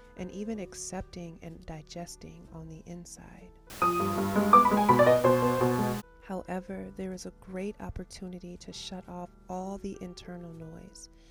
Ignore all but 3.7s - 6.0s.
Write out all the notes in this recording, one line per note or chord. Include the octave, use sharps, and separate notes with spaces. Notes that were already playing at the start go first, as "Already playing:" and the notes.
F3 D#6
G2
G2
G#3
B3 D6
B5
G#3
G#5
B2 B5
D5
B3 D#5
B2 C5
B3
B2
G#3